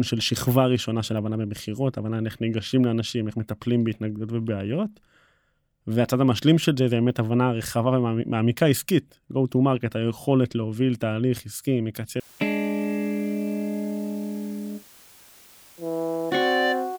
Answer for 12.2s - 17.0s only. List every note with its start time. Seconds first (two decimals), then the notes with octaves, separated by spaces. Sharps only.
12.41 G#3 D4
15.81 E3
16.32 C4 F#4 D5 C#6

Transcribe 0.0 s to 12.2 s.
של שכבה ראשונה של הבנה במכירות, הבנה איך ניגשים לאנשים, איך מטפלים בהתנגדות ובעיות. והצד המשלים של זה זה באמת הבנה רחבה ומעמיקה עסקית, go to market, היכולת להוביל תהליך עסקי מקצה